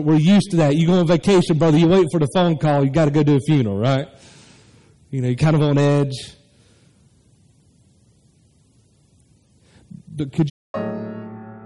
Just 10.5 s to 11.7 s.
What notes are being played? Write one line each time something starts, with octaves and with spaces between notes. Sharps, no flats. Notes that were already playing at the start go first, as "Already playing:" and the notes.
A#1 A2 F#3 A3 C#5 D#5